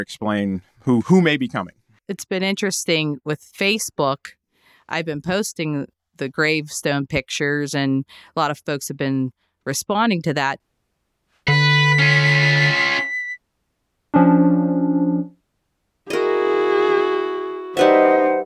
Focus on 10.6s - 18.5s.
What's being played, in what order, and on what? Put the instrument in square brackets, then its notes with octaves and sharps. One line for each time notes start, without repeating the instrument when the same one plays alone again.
[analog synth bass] D3 [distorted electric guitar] B4 [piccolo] B6
[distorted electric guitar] C#4 F4
[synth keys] F3 C#4 D4
[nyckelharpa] E4 F#4 [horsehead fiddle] G#4 [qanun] A#4 D#5
[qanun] G3 B4 E5 [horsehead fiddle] D#4 D#5 [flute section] C5 F#5